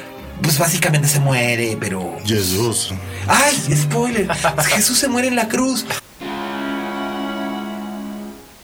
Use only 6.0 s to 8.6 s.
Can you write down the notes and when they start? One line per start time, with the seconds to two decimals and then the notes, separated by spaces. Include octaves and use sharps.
6.21 G#3 C#4 E4 F4 F#5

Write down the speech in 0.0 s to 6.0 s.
pues básicamente se muere, pero... Jesús. ¡Ay! Spoiler. Jesús se muere en la cruz.